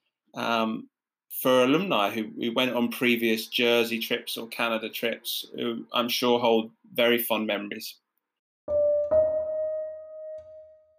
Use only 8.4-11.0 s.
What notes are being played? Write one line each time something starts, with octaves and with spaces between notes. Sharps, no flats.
D5
D#5